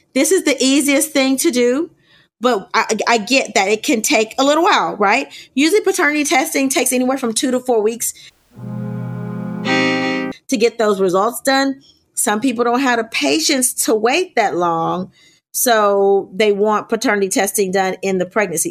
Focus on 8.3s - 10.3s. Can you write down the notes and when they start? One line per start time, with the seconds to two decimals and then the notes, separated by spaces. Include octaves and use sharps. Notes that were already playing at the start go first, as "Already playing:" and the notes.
8.52 B2 F3 G#3
9.65 C4 D#4 G4